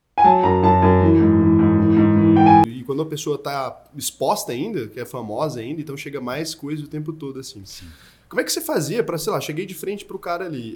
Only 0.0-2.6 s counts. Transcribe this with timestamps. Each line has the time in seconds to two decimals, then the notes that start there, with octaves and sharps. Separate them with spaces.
0.18 G#5
0.24 F#3 A5
0.43 F#2 A#5
0.63 F#2 A5
0.82 F#2
1.01 E3
1.20 G#2
1.40 E3
1.59 G#2
1.78 E3
1.97 G#2
2.16 E3
2.36 E3 G5
2.46 G#5